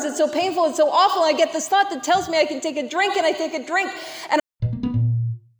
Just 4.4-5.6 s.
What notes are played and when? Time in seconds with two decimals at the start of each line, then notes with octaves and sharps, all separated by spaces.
4.62 B2
4.73 A#3
4.83 B3
4.94 A#2